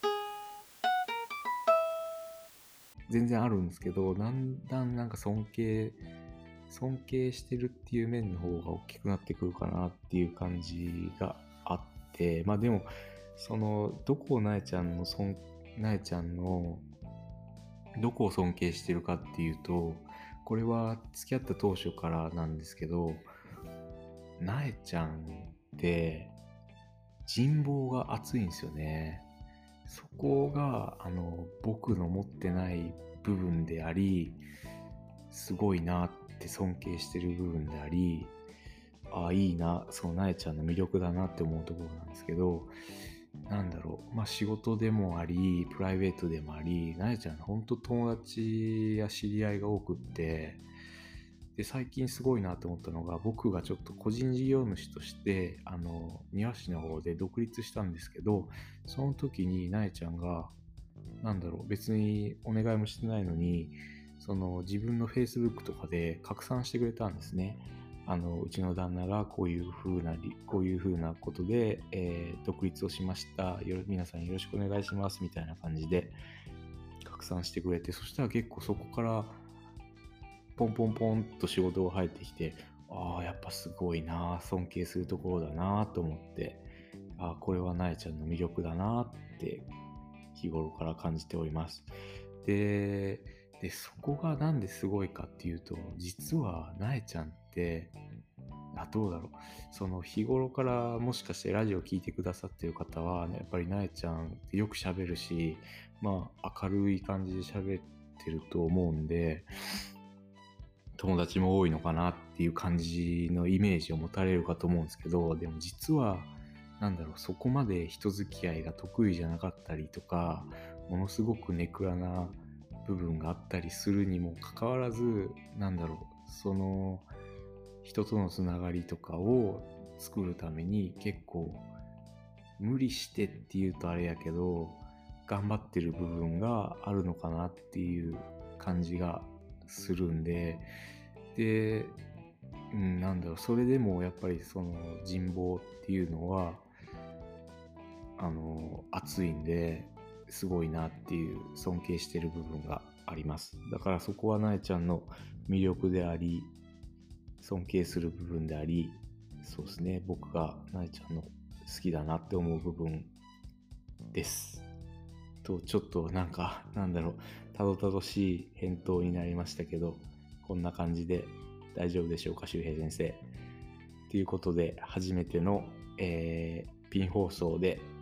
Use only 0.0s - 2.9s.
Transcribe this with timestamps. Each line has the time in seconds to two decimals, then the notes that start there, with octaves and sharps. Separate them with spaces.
0.03 G#4
0.84 F#5
1.08 A#4
1.30 D6
1.45 B5
1.67 E5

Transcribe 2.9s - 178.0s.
全然あるんですけど、だんだんなんか尊敬、尊敬してるっていう面の方が大きくなってくるかなっていう感じがあって、まあでも、その、どこをなえちゃんの尊、なえちゃんの、どこを尊敬してるかっていうと、これは付き合った当初からなんですけど、なえちゃんって人望が厚いんですよね。そこが、あの、僕の持ってない部分であり、すごいなって尊敬してる部分であり、ああ、いいな、そう、なえちゃんの魅力だなって思うところなんですけど、なんだろう、まあ仕事でもあり、プライベートでもあり、なえちゃん本当友達や知り合いが多くって、で、最近すごいなと思ったのが、僕がちょっと個人事業主として、あの、庭師の方で独立したんですけど、その時になえちゃんが、なんだろう、別にお願いもしてないのに、その自分の Facebook とかで拡散してくれたんですね。あの、うちの旦那がこういう風な、こういう風なことで、えー、独立をしましたよ。皆さんよろしくお願いします。みたいな感じで拡散してくれて、そしたら結構そこからポンポンポンと仕事が入ってきて、ああ、やっぱすごいな、尊敬するところだなと思って、ああ、これはなえちゃんの魅力だなって日頃から感じております。で、で、そこがなんですごいかっていうと、実はなえちゃんって、あ、どうだろう。その日頃からもしかしてラジオ聴いてくださってる方は、ね、やっぱりなえちゃんってよく喋るし、まあ明るい感じで喋ってると思うんで、友達も多いのかなっていう感じのイメージを持たれるかと思うんですけど、でも実は、なんだろう、そこまで人付き合いが得意じゃなかったりとか、ものすごくネクラな部分があったりするにもかかわらず、なんだろう、その人とのつながりとかを作るために結構無理してっていうとあれやけど、頑張ってる部分があるのかなっていう感じがするんで、で、うん、なんだろう、それでもやっぱりその人望っていうのは、あの、熱いんで、すごいなっていう尊敬してる部分があります。だからそこはなえちゃんの魅力であり、尊敬する部分であり、そうですね、僕がなえちゃんの好きだなって思う部分です。と、ちょっとなんか、なんだろう、たどたどしい返答になりましたけど、こんな感じで大丈夫でしょうか、周平先生。ということで、初めての、えー、ピン放送で、